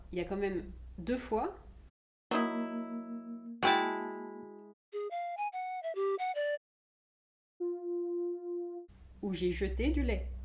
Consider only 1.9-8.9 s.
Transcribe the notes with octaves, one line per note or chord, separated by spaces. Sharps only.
F#3 A#3 D#4 E4
G#3 E4 F#4 G5 A5
G#4
F5
G#5
F#5
E5
G4
F#5
D5
F4